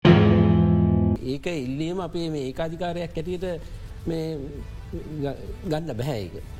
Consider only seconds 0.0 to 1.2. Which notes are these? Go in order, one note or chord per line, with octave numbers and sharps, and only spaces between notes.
E2 G#2 E3 F3